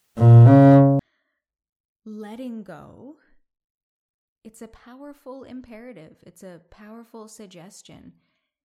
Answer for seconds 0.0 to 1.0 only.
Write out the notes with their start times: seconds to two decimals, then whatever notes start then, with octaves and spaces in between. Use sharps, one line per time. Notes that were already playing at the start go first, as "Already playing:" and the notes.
0.18 A#2
0.47 C#3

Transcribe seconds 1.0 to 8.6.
Letting go, it's a powerful imperative, it's a powerful suggestion.